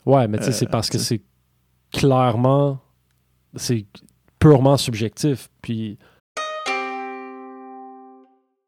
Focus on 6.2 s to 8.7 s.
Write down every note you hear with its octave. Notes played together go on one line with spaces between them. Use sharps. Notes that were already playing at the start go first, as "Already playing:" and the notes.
D#5
C4 G4